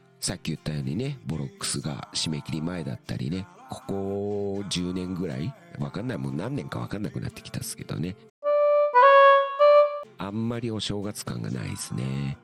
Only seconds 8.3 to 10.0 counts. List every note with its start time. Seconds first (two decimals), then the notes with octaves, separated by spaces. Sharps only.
8.45 D5
8.94 B4
9.03 C#5
9.60 D5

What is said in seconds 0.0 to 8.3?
さっき言ったようにね、ボロックスが締め切り前だったりね、ここ10年ぐらいわかんない、もう何年かわかんなくなってきたっすけどね。